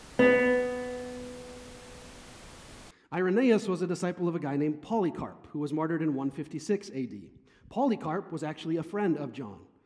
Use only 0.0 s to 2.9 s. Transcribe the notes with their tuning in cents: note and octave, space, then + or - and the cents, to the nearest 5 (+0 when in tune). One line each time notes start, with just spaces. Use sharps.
B3 +10